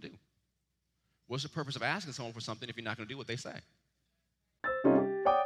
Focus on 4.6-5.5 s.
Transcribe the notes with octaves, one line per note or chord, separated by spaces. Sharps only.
C5 E6 A6
C3 G3 C#4 D#4 F4 A4
G4
C#5 D5 F#5 G5 D6 D#6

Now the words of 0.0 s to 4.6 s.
to do. What's the purpose of asking someone for something if you're not going to do what they say?